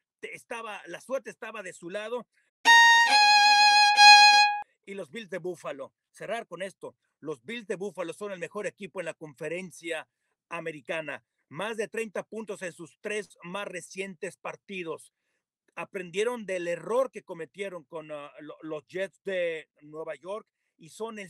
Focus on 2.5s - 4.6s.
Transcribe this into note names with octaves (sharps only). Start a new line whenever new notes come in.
A#5
G#5
G#5